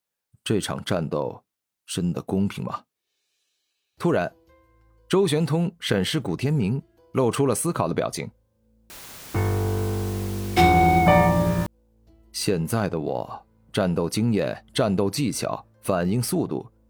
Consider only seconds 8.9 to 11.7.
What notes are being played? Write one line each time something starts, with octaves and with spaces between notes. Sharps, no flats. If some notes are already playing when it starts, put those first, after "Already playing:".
G1 A4
E1 F3 F#5
A#1 D5 A#5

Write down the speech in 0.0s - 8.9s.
这场战斗真的公平吗？突然，周玄通审视古天明，露出了思考的表情。